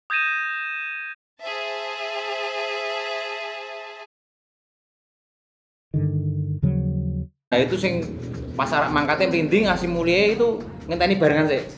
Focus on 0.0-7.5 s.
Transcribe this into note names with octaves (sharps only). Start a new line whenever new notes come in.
D#6 G6 G#6 A#6 D#7 E7
G#4 C5 E5 A5
G2 D3 D#3
D#2 C#3 F3 F#3